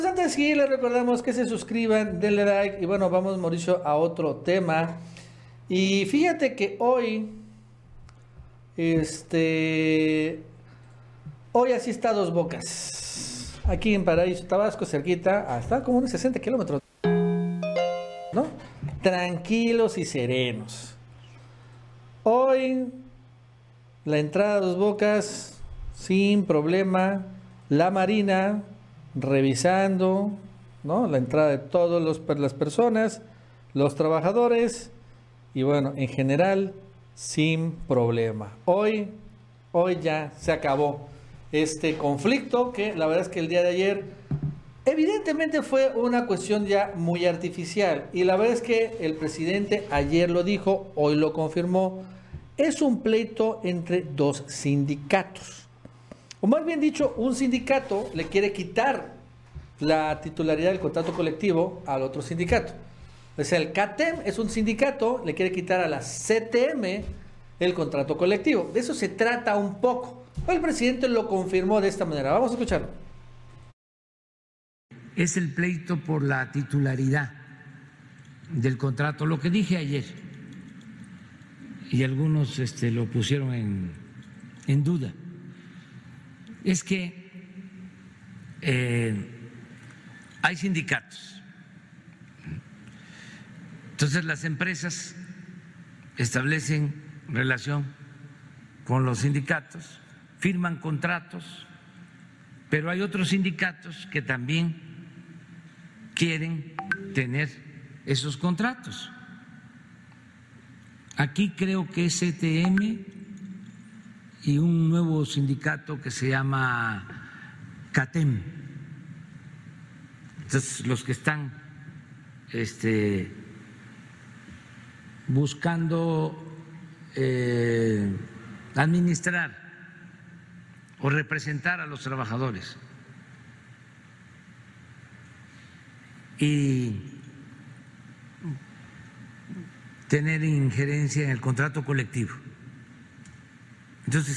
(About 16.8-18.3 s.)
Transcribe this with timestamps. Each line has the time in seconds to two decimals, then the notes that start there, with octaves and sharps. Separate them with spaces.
17.04 F3 G#4
17.63 D#5
17.76 C5 F5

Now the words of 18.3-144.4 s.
¿no? Tranquilos y serenos. Hoy, la entrada a Dos Bocas, sin problema. La Marina, revisando, ¿no? La entrada de todas las personas, los trabajadores. Y bueno, en general, sin problema. Hoy hoy ya se acabó este conflicto que la verdad es que el día de ayer evidentemente fue una cuestión ya muy artificial y la verdad es que el presidente ayer lo dijo, hoy lo confirmó, es un pleito entre dos sindicatos. O más bien dicho, un sindicato le quiere quitar la titularidad del contrato colectivo al otro sindicato. O sea, el CATEM es un sindicato, le quiere quitar a la CTM el contrato colectivo. De eso se trata un poco. El presidente lo confirmó de esta manera. Vamos a escucharlo. Es el pleito por la titularidad del contrato. Lo que dije ayer, y algunos este, lo pusieron en, duda, es que eh, hay sindicatos. Entonces las empresas establecen relación con los sindicatos, firman contratos, pero hay otros sindicatos que también quieren tener esos contratos. Aquí creo que es CTM y un nuevo sindicato que se llama CATEM. Entonces, los que están este, buscando eh, administrar o representar a los trabajadores. Y tener injerencia en el contrato colectivo. Entonces